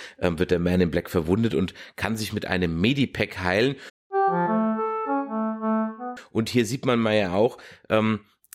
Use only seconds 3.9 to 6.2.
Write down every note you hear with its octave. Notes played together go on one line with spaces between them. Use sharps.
G4
F3
A3
A4
C#4
A3
A3
B3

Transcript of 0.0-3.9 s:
äh, wird der Man in Black verwundet und kann sich mit einem Medipack heilen.